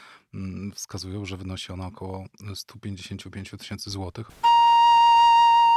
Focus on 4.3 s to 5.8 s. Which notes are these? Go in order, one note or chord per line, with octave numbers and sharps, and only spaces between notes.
A#5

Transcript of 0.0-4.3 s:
mm, wskazują, że wynosi ona około 155 tysięcy złotych.